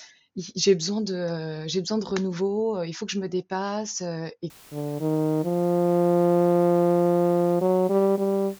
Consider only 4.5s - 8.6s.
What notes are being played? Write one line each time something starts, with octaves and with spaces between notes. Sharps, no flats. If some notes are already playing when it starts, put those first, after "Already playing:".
D3
D#3
F3
F#3
G3
G3